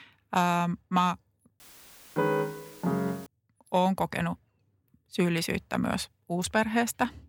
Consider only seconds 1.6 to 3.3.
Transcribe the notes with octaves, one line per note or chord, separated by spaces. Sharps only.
D#3 G#3 C#4 G#4 B4
F#2 C#3 G#3